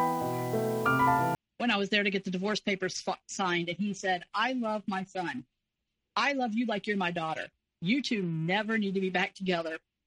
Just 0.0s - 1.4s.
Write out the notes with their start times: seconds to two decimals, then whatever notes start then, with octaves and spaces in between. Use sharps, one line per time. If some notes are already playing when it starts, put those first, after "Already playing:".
Already playing: E3 B3 G5 B5
0.21 B2
0.53 A3
0.85 C3 D6 F6
0.99 B5
1.07 F5 A5
1.18 E3